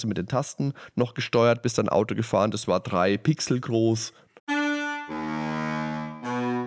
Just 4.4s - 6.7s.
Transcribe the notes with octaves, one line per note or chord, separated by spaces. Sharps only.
D4
D#2
B2